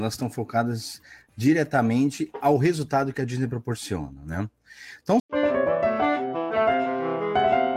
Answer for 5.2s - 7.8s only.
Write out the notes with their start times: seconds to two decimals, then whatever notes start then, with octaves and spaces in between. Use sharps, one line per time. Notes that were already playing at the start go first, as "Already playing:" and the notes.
5.33 D4 C5
5.43 D5
5.49 C3
5.55 C#5
5.66 E3 D5
5.83 A3 E5
5.99 D4 F#5
6.17 C3
6.34 E3
6.51 A3
6.56 E5
6.67 C3 F5
6.84 C3
7.02 E3
7.18 G#3
7.35 C3 F#5
7.43 E5
7.52 C3 F5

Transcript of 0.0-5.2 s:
elas estão focadas diretamente ao resultado que a Disney proporciona, né? Então,